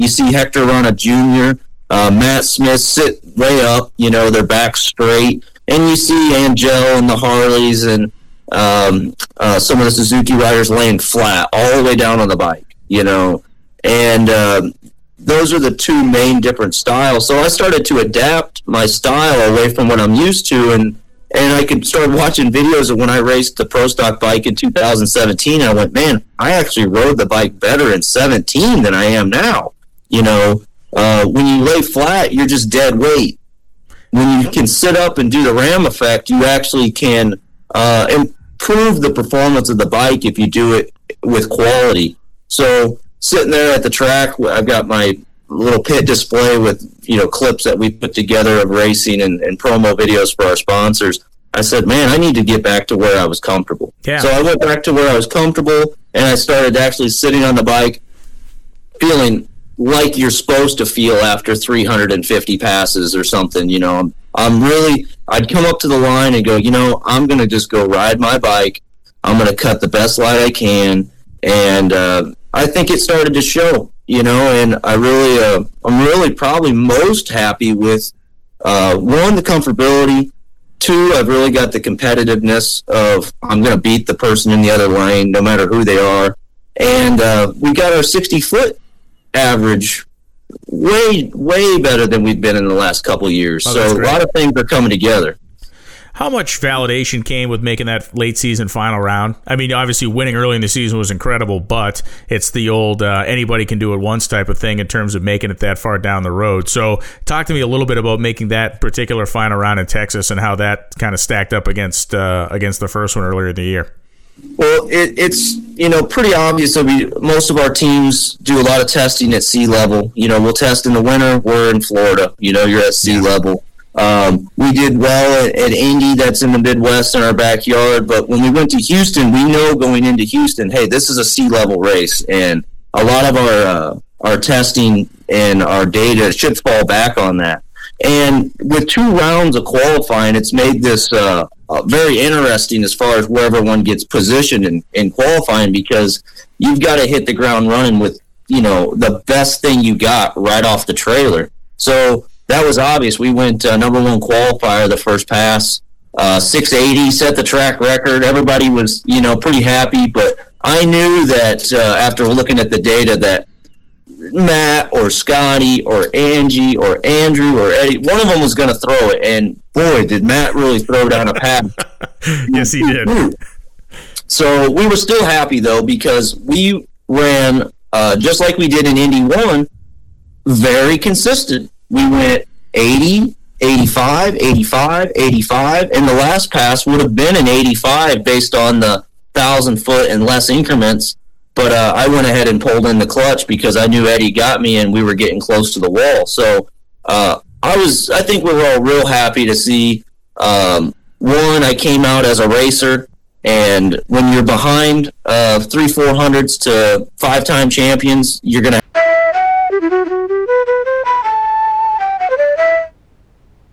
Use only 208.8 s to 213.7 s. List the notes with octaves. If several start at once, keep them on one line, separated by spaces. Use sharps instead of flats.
E5
F#5
G4
E4
F#4
E4
F#4
G4
B4
B4
C5
B5
A5
G5
F#5
C5
D5
E5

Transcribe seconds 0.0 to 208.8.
You see Hector Arana Jr., uh, Matt Smith sit way up, you know, their back straight. And you see Angel and the Harleys and um, uh, some of the Suzuki riders laying flat all the way down on the bike, you know, and um, those are the two main different styles. So I started to adapt my style away from what I'm used to, and and I could start watching videos of when I raced the Pro Stock bike in 2017. And I went, man, I actually rode the bike better in 17 than I am now. You know, uh, when you lay flat, you're just dead weight. When you can sit up and do the ram effect, you actually can uh, improve the performance of the bike if you do it with quality. So sitting there at the track, I've got my little pit display with you know clips that we put together of racing and, and promo videos for our sponsors. I said, man, I need to get back to where I was comfortable. Yeah. So I went back to where I was comfortable, and I started actually sitting on the bike, feeling like you're supposed to feel after 350 passes or something. You know, I'm, I'm really, I'd come up to the line and go, you know, I'm going to just go ride my bike. I'm going to cut the best light I can. And uh, I think it started to show, you know, and I really, uh, I'm really probably most happy with uh, one, the comfortability. Two, I've really got the competitiveness of I'm going to beat the person in the other lane, no matter who they are. And uh, we got our 60 foot average way way better than we've been in the last couple of years. Oh, so a lot of things are coming together. How much validation came with making that late season final round? I mean, obviously winning early in the season was incredible, but it's the old uh, anybody can do it once type of thing in terms of making it that far down the road. So, talk to me a little bit about making that particular final round in Texas and how that kind of stacked up against uh, against the first one earlier in the year. Well, it, it's you know pretty obvious that we most of our teams do a lot of testing at sea level. You know, we'll test in the winter. We're in Florida. You know, you're at sea level. Um, we did well at, at Indy, that's in the Midwest in our backyard. But when we went to Houston, we know going into Houston, hey, this is a sea level race, and a lot of our uh, our testing and our data should fall back on that. And with two rounds of qualifying, it's made this uh, uh, very interesting as far as where everyone gets positioned in, in qualifying because you've got to hit the ground running with you know the best thing you got right off the trailer. So that was obvious. We went uh, number one qualifier the first pass, uh, 680, set the track record. Everybody was you know pretty happy, but I knew that uh, after looking at the data that Matt or Scotty or Angie or Andrew or Eddie, one of them was going to throw it. And boy, did Matt really throw down a pass. yes, he did. So we were still happy though because we ran uh, just like we did in Indy One, very consistent. We went 80, 85, 85, 85, and the last pass would have been an 85 based on the thousand foot and less increments. But uh, I went ahead and pulled in the clutch because I knew Eddie got me and we were getting close to the wall. So uh, I was, I think we were all real happy to see. Um, one, I came out as a racer, and when you're behind uh, three, four hundreds to five time champions, you're going to